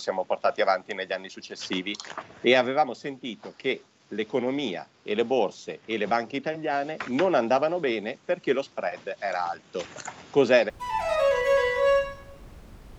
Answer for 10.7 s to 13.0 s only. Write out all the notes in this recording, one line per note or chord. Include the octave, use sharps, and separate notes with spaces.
B5
A5
E5
D#5
C#5
B4
C#5
B4
C#5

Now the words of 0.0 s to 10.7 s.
siamo portati avanti negli anni successivi e avevamo sentito che l'economia e le borse e le banche italiane non andavano bene perché lo spread era alto. Cos'era